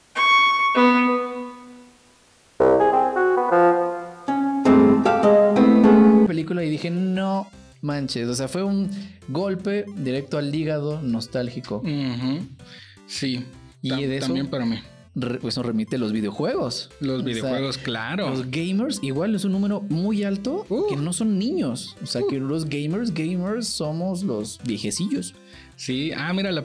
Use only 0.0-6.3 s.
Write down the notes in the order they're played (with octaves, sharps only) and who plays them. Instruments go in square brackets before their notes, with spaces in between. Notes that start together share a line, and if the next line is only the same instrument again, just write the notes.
[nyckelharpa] C#6
B3
[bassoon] C2
G#4
C4
F#4
B3
F3
[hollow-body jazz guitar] C#4
E2 G2 G#3 A3 C4
G4 A4 F5
G#3 D#5
A3 B3 C4 E4
G#3 A3 B3 C#4